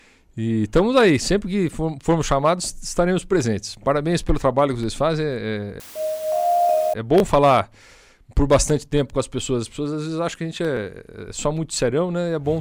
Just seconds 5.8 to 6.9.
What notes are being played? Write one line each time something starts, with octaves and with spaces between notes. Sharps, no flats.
D#5
F5
D#5